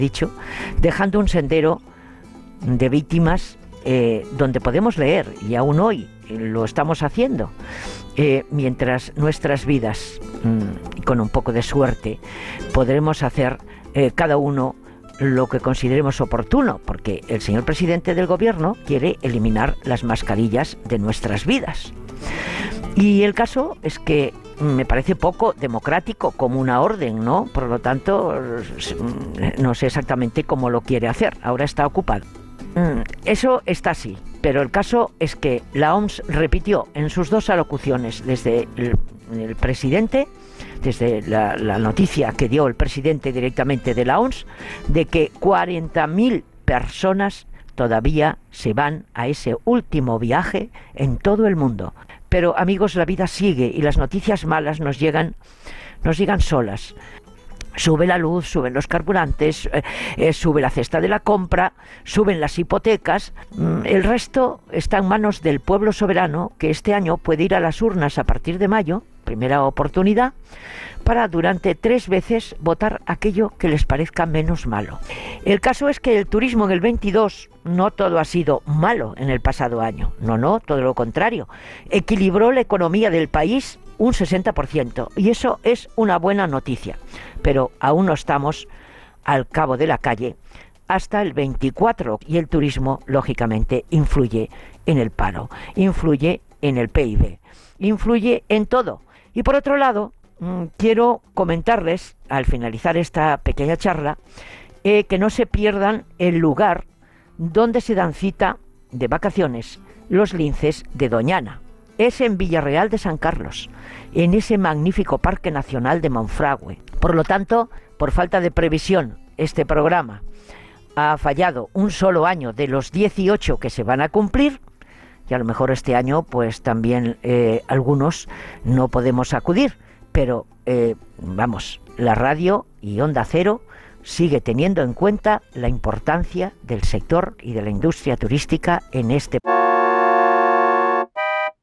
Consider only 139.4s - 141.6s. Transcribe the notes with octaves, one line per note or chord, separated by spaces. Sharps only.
A#3 F4 F#4 C#5 A5
D#5 G5 B5